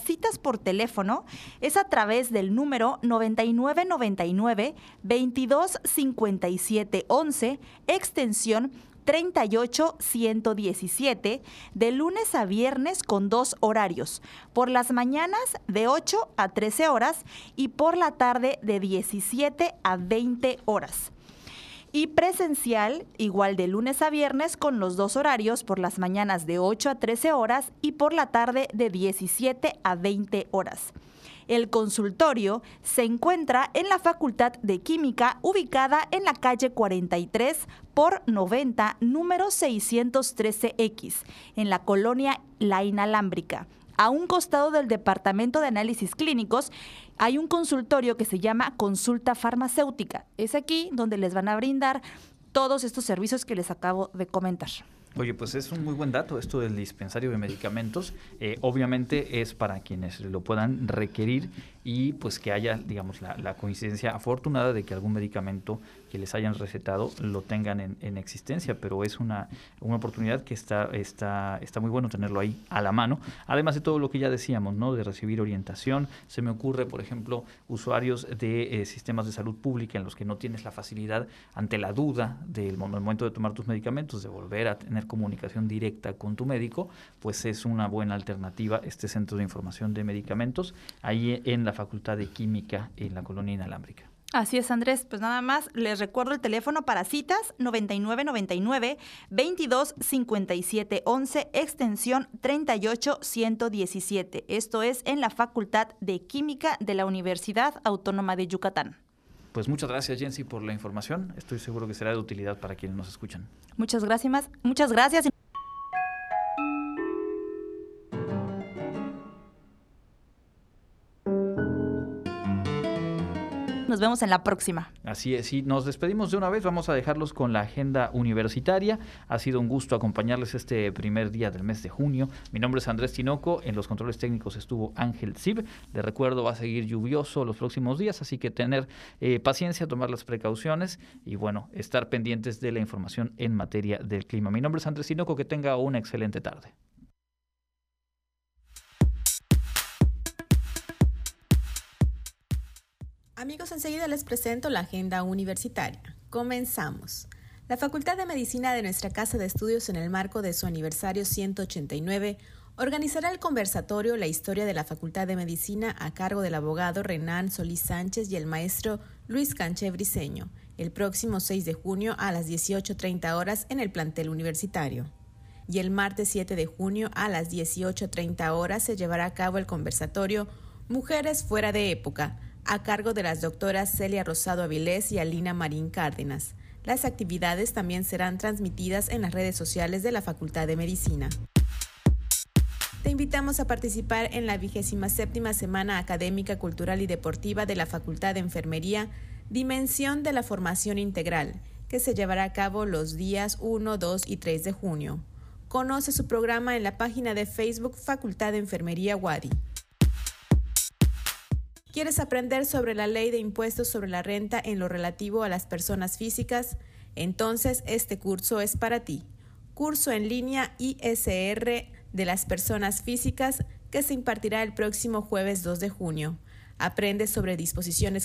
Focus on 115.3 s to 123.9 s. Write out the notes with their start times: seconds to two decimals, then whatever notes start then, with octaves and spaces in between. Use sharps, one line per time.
115.55 C#6
115.93 F#5 G#6 D#7
116.31 E5 F#5 G#5
116.57 D4 E6 D#7 E7
116.97 E4 F#4 G#4
118.12 G#2 B2 D3 E3
118.28 G#2 C3 G3
118.48 G3
118.60 F5
118.76 D#3 C#4 D4 F#4
118.93 G#3 A3 C#4 D4
121.26 G3
121.56 F1 G#3 F#6
122.26 F4
122.44 G2
122.65 D3
122.84 E4
122.96 E3
123.18 F2
123.35 D#4
123.52 C#4
123.68 C4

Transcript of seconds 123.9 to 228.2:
nos vemos en la próxima. Así es, y nos despedimos de una vez. Vamos a dejarlos con la agenda universitaria. Ha sido un gusto acompañarles este primer día del mes de junio. Mi nombre es Andrés Tinoco. En los controles técnicos estuvo Ángel Sib. Les recuerdo, va a seguir lluvioso los próximos días, así que tener eh, paciencia, tomar las precauciones y, bueno, estar pendientes de la información en materia del clima. Mi nombre es Andrés Tinoco. Que tenga una excelente tarde. Amigos, enseguida les presento la agenda universitaria. Comenzamos. La Facultad de Medicina de nuestra Casa de Estudios en el marco de su aniversario 189 organizará el conversatorio La historia de la Facultad de Medicina a cargo del abogado Renan Solís Sánchez y el maestro Luis Canche Briseño, el próximo 6 de junio a las 18.30 horas en el plantel universitario. Y el martes 7 de junio a las 18.30 horas se llevará a cabo el conversatorio Mujeres fuera de época, a cargo de las doctoras Celia Rosado Avilés y Alina Marín Cárdenas. Las actividades también serán transmitidas en las redes sociales de la Facultad de Medicina. Te invitamos a participar en la vigésima séptima Semana Académica, Cultural y Deportiva de la Facultad de Enfermería, Dimensión de la Formación Integral, que se llevará a cabo los días 1, 2 y 3 de junio. Conoce su programa en la página de Facebook Facultad de Enfermería Wadi. ¿Quieres aprender sobre la ley de impuestos sobre la renta en lo relativo a las personas físicas? Entonces este curso es para ti. Curso en línea ISR de las personas físicas que se impartirá el próximo jueves 2 de junio. Aprende sobre disposiciones